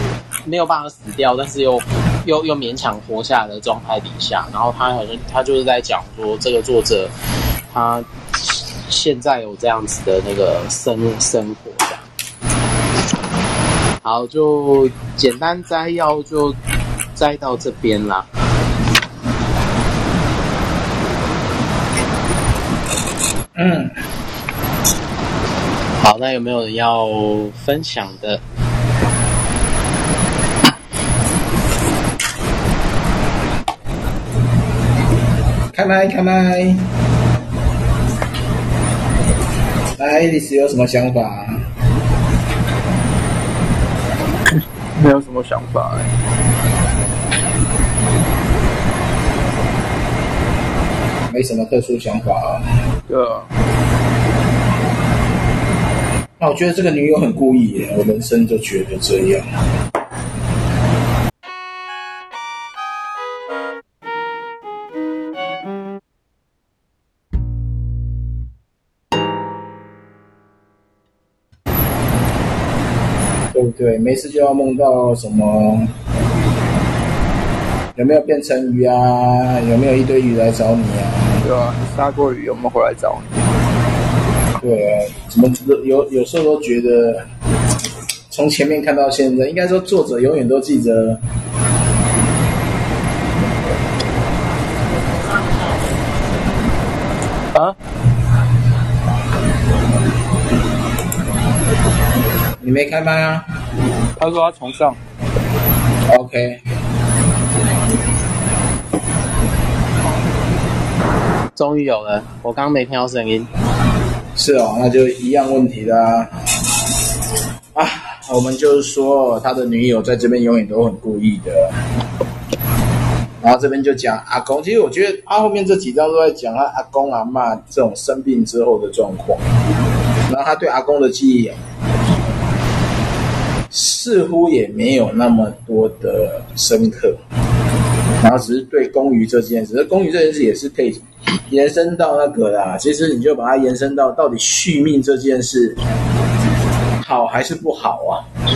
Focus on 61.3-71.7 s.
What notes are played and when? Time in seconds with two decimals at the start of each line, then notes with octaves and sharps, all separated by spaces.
61.44 F#4
61.88 G#5 F#6
62.33 A#5 D6 F#6
62.76 G5 G#5 D#6
63.15 G#4 B4
63.48 C#4 A#4 B4 D#5 F5
64.04 A#4
64.63 G#4
64.91 D#4 B4
65.34 C#5 F#5
65.63 G3
67.33 A#1 A#2
69.12 G#2 E3 G3 A#5